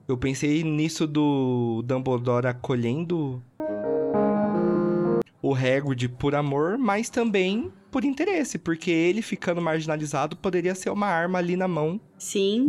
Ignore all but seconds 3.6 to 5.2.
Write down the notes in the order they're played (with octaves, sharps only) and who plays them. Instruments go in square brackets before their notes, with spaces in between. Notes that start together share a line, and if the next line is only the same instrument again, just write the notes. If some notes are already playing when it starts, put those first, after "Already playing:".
Already playing: [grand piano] D#4
[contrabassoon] G#2
[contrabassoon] C#3 [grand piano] A#4
[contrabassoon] C#3
[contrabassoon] C#3 [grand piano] G#3
[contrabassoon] D#3
[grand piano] G#3
[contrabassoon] F3
[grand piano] D#3
A#3